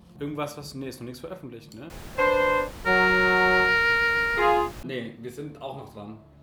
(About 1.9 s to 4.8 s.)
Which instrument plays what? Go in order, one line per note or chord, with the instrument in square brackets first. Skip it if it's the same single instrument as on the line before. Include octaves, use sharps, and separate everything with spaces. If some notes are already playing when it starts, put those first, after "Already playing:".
[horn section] D4 B4 C5
[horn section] F#3 [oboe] A#4
[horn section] F4 G#4